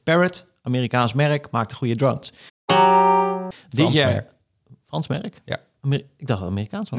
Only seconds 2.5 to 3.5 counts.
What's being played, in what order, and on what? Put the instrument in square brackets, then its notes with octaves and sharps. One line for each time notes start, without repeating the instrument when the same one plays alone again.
[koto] F#3 [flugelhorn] G4 [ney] A#5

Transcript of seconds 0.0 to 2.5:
Parrot, Amerikaans merk, maakt goede drones.